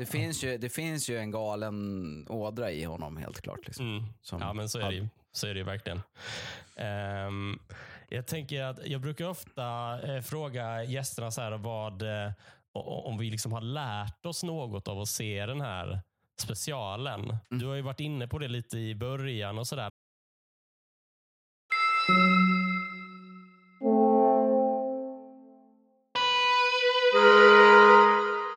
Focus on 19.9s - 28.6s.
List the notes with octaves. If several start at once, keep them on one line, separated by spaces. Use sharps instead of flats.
E6 C7
F#3
A3 C4
B4
G#3 A#4 D#5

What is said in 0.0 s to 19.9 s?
Det, finns ju, det finns ju en galen ådra i honom helt klart. Liksom. Mm. Ja, men så är det ju. Så är det ju verkligen. Ehm, jag tänker att jag brukar ofta eh, fråga gästerna så här vad, om vi liksom har lärt oss något av att se den här specialen. Mm. Du har ju varit inne på det lite i början och sådär.